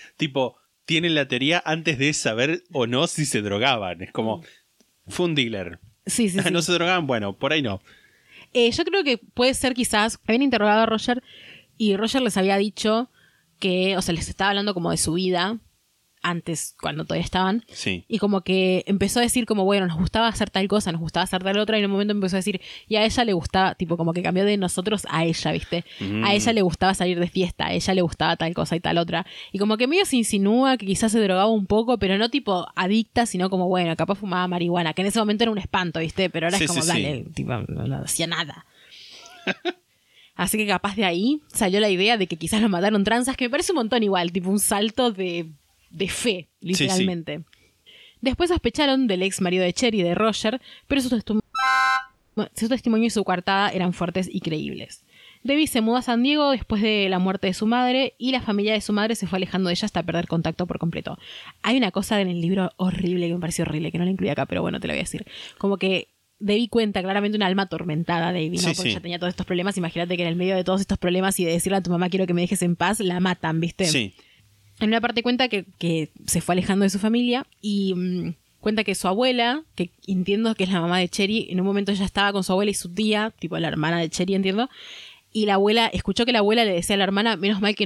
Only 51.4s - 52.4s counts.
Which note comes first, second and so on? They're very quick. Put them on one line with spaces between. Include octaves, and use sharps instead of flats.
E6 G5 C6 F#6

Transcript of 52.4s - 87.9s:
testimonio y su coartada eran fuertes y creíbles. Debbie se mudó a San Diego después de la muerte de su madre y la familia de su madre se fue alejando de ella hasta perder contacto por completo. Hay una cosa en el libro horrible que me pareció horrible, que no la incluí acá, pero bueno, te la voy a decir. Como que Debbie cuenta claramente una alma atormentada, Debbie, ¿no? Sí, Porque sí. tenía todos estos problemas. Imagínate que en el medio de todos estos problemas y de decirle a tu mamá quiero que me dejes en paz, la matan, ¿viste? Sí. En una parte cuenta que, que se fue alejando de su familia y mm, cuenta que su abuela, que entiendo que es la mamá de Cherry, en un momento ella estaba con su abuela y su tía, tipo la hermana de Cherry, entiendo. Y la abuela, escuchó que la abuela le decía a la hermana, menos mal que